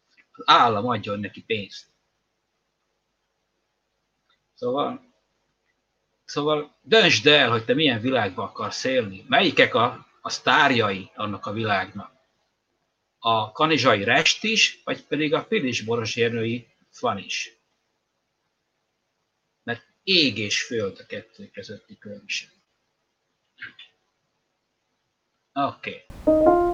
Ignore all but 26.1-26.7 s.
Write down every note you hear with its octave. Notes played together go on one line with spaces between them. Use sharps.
D#4 D#5
D#5
F4 F5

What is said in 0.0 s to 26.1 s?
Az állam adjon neki pénzt. Szóval, szóval döntsd el, hogy te milyen világba akarsz élni. Melyikek a, a sztárjai annak a világnak. A kanizsai rest is, vagy pedig a pilis borosérnői fan is. Mert ég és föld a kettő közötti különbség. Oké, okay.